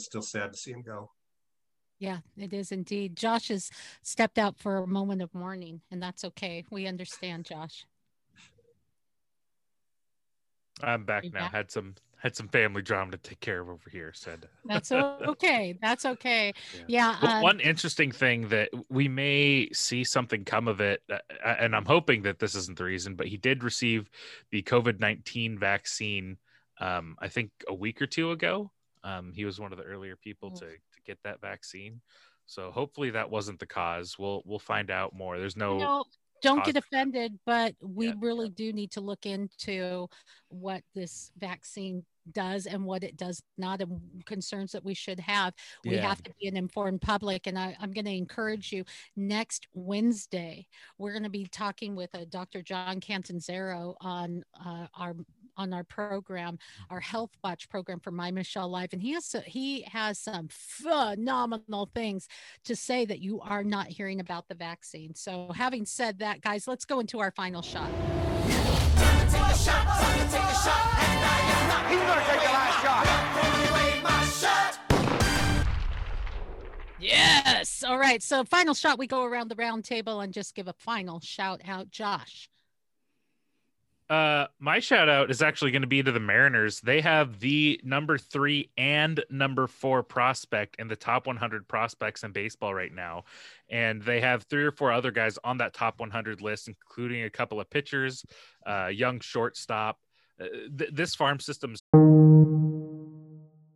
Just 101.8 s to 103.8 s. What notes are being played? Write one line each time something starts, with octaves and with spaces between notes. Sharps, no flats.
D#3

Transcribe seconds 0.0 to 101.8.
still sad to see him go. Yeah, it is indeed. Josh has stepped out for a moment of mourning, and that's okay. We understand, Josh. I'm back You now. back? Had some had some family drama to take care of over here. Said That's okay. That's okay. Yeah. Well, uh, one interesting thing that we may see something come of it, uh, and I'm hoping that this isn't the reason, but he did receive the COVID 19 vaccine, um, I think a week or two ago. Um, he was one of the earlier people to, to get that vaccine. So hopefully that wasn't the cause. We'll we'll find out more. There's no, know, don't get offended, but we really do need to look into what this vaccine does and what it does not and concerns that we should have. We Yeah. have to be an informed public. And I, I'm going to encourage you next Wednesday, we're going to be talking with uh, Dr. John Cantanzaro on uh, our on our program, our Health Watch program for My Michelle Live, and he has so, he has some phenomenal things to say that you are not hearing about the vaccine. So, having said that, guys, let's go into our final shot. Yes. All right. So, final shot, we go around the round table and just give a final shout out, Josh. Uh, my shout out is actually going to be to the Mariners. They have the number three and number four prospect in the top 100 prospects in baseball right now. And they have three or four other guys on that top 100 list, including a couple of pitchers, uh, young shortstop. Uh, th- this farm system's